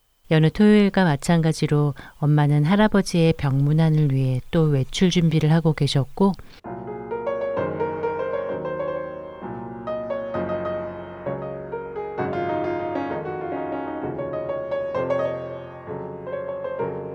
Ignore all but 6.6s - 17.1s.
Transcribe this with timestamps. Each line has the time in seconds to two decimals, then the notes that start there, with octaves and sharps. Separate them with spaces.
6.64 C2 A#2 F#3 F4
6.87 G#4
7.11 A#4
7.27 C#5
7.41 C#5
7.56 F#1 F#2 D#3 G#3 C5
7.80 A#4
8.03 A#4
8.19 C5
8.33 C#5
8.49 D#2 D#3 F#3 C5
8.65 C5
8.79 C#5
8.88 C5
8.96 C#5
9.42 C2 A#2 F#3
9.87 D#5
10.10 C#5
10.34 F#1 F#2 F3 D#5
10.49 D#5
10.65 D#5
11.26 C#2 C#3 F#3 C#5
11.42 D#5
11.72 A#4
11.96 G#4
12.18 G#1 F#2 C#3 G#3 F#4
12.33 F4
12.49 D#4
12.64 F4
12.79 D#4
12.95 C#4
13.10 F2 D#3 G#3 D#4
13.25 F#4
13.41 F4
13.52 C#4
13.56 D#4
13.72 C#4
13.87 D#4
14.02 F1 D#2 C#3 F3 F#4
14.18 C#5
14.33 D#5
14.49 C#5
14.71 C#5
14.94 F2 C3 F3 C5
15.10 C#5
15.19 D#5
15.25 C#5
15.87 F2 C#3 F#3
16.27 C5
16.32 C#5
16.48 C#5
16.64 C5
16.79 F2 C#3 F#3 A#4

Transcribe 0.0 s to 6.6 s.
여느 토요일과 마찬가지로 엄마는 할아버지의 병문안을 위해 또 외출 준비를 하고 계셨고